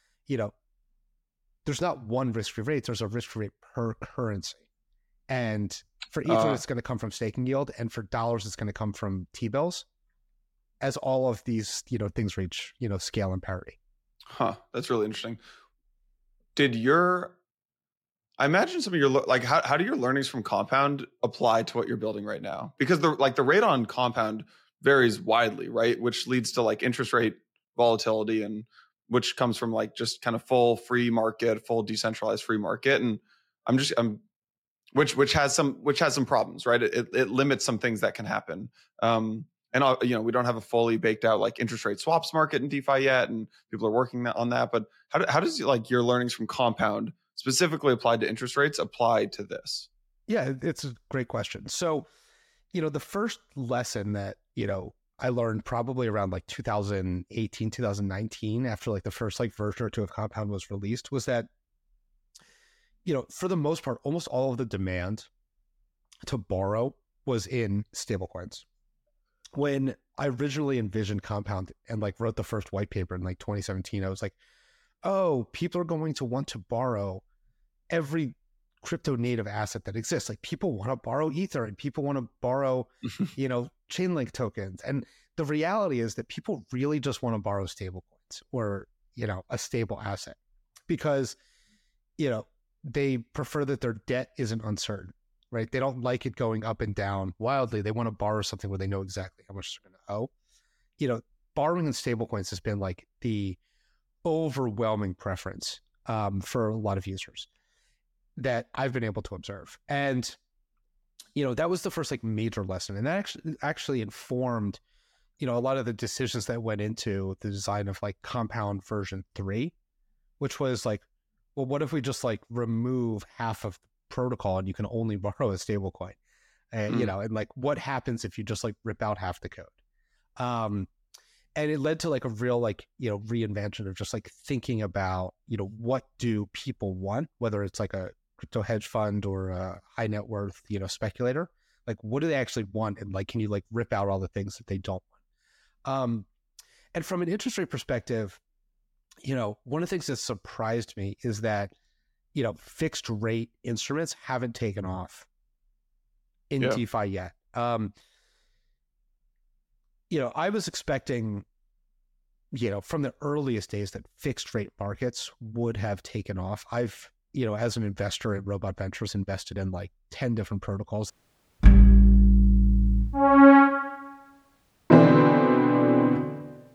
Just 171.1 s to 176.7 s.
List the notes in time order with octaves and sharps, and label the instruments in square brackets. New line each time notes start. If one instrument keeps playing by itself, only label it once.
[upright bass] A1 G3
[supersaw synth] C#4
[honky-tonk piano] B2 D3 E3 C4 D4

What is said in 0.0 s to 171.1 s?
you know, there's not one risk free rate, there's a risk free rate per currency. And for Ether, Ah. it's going to come from staking yield, and for dollars, it's going to come from T bills. As all of these, you know, things reach, you know, scale and parity. Huh. That's really interesting. Did your I imagine some of your like how how do your learnings from Compound apply to what you're building right now? Because the like the rate on Compound varies widely, right? Which leads to like interest rate volatility and which comes from like just kind of full free market, full decentralized free market. And I'm just I'm which which has some which has some problems, right? It it, it limits some things that can happen. Um and uh, you know we don't have a fully baked out like interest rate swaps market in DeFi yet, and people are working on that. But how do, how does like your learnings from Compound specifically applied to interest rates apply to this? Yeah, it's a great question. So, you know, the first lesson that, you know, I learned probably around like 2018, 2019, after like the first like version or two of Compound was released, was that, you know, for the most part, almost all of the demand to borrow was in stablecoins. When I originally envisioned Compound and like wrote the first white paper in like 2017, I was like, oh, people are going to want to borrow every crypto native asset that exists. Like people want to borrow Ether and people want to borrow, you know, Chainlink tokens. And the reality is that people really just want to borrow stablecoins or, you know, a stable asset because, you know, they prefer that their debt isn't uncertain, right? They don't like it going up and down wildly. They want to borrow something where they know exactly how much they're going to owe. You know, borrowing in stablecoins has been like the overwhelming preference um, for a lot of users that I've been able to observe. And you know, that was the first like major lesson, and that actually actually informed you know a lot of the decisions that went into the design of like Compound version three, which was like, well, what if we just like remove half of the protocol and you can only borrow a stablecoin, and you Hmm. know, and like what happens if you just like rip out half the code. Um, and it led to like a real like you know reinvention of just like thinking about you know what do people want whether it's like a crypto hedge fund or a high net worth you know speculator like what do they actually want and like can you like rip out all the things that they don't want um and from an interest rate perspective you know one of the things that surprised me is that you know fixed rate instruments haven't taken off in Yeah. defi yet um you know, I was expecting, you know, from the earliest days that fixed rate markets would have taken off. I've, you know, as an investor at Robot Ventures, invested in like 10 different protocols